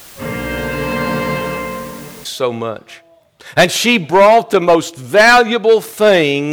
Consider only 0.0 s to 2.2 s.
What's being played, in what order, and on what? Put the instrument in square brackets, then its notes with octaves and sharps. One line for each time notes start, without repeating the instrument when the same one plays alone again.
[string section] B1 D3 A#3 [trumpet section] C5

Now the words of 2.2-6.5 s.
so much. And she brought the most valuable thing